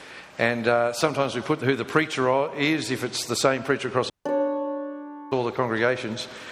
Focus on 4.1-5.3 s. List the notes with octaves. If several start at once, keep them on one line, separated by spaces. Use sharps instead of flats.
D4 C#5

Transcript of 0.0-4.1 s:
And uh, sometimes we put who the preacher is, if it's the same preacher across